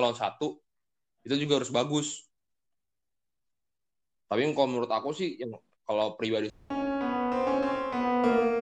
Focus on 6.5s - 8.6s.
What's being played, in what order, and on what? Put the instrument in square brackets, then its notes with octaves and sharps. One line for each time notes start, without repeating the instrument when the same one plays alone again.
[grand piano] C#4
B3
C4
C#4
C4
B3
A#3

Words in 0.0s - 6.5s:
lawan satu itu juga harus bagus. Tapi kalau menurut aku sih yang kalau pribadi